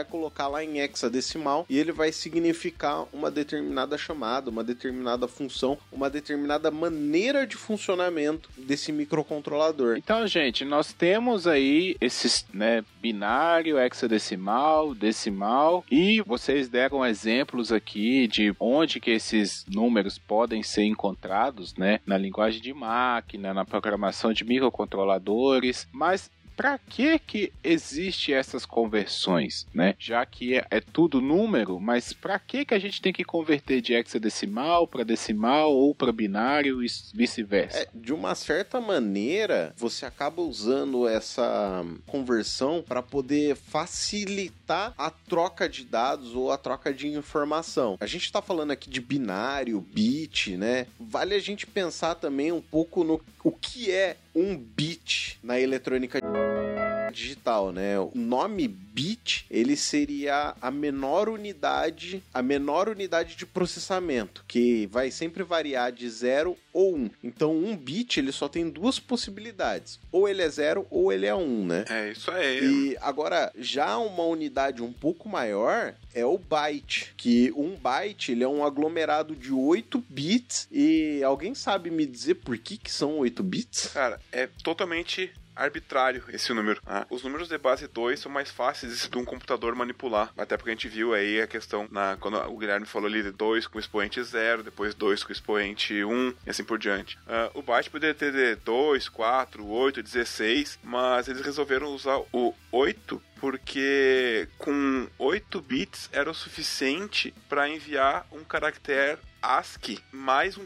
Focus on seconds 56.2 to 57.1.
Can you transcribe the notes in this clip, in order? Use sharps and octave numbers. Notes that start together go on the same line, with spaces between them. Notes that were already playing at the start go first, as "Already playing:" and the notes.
Already playing: A#2 G#3 B3 E4 E5
C#5
D#5
E5